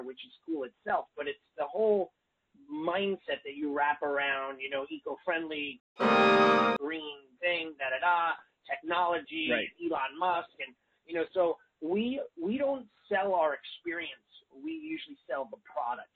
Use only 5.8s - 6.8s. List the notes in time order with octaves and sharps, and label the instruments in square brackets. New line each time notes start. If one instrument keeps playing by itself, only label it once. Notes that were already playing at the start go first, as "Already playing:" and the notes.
[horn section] C3 D#3 G3 [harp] A3 G4 C5 [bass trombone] A#3 [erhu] D#6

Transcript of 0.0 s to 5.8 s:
which is cool itself, but it's the whole mindset that you wrap around, you know, eco-friendly,